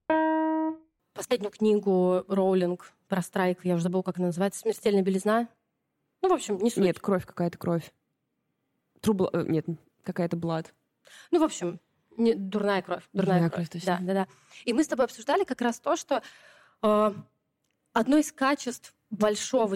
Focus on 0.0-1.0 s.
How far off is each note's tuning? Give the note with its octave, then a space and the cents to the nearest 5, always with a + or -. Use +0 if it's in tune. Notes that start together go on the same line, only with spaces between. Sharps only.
D#4 +30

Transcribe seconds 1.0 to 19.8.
последнюю книгу Роулинг про страйк, я уже забыла, как она называется, «Смертельная белизна»? Ну, в общем, не суть. Нет, кровь какая-то, кровь. Трубла... Нет, какая-то блад. Ну, в общем, не, дурная кровь. Дурная, Дурная кровь, кровь, точно. Да, да, да. И мы с тобой обсуждали как раз то, что э, одно из качеств большого